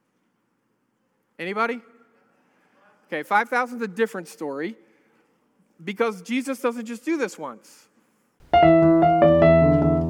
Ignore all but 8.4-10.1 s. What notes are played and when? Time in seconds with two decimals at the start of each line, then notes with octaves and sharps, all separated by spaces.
8.53 F5
8.62 E3 E5
8.82 E3
9.02 E3 F5
9.22 E2 D5
9.41 E2 E5
9.62 D3
9.82 E2 E5